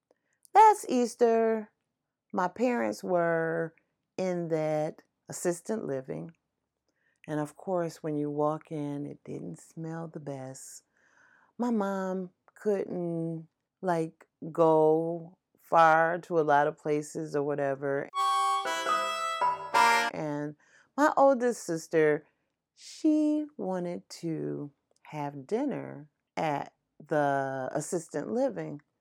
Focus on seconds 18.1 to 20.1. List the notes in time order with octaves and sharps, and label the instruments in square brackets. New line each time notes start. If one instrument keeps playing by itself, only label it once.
[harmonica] G4 C#6
[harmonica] E4 [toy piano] C5
[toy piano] C5 D#6 [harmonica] E5
[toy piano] D5 B5
[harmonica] A#3 D4 F4 [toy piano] C#5 A#5 B5